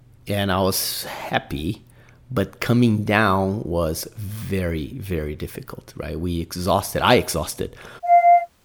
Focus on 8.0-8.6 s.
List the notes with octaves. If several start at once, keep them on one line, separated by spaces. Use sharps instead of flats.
F5